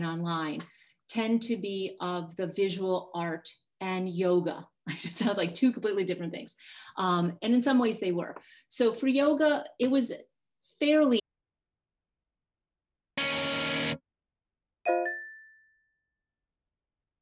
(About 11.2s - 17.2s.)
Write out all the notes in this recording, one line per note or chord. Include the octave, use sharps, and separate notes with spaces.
D#2 C#4
F4 C5 D#5 F5 D#7
A6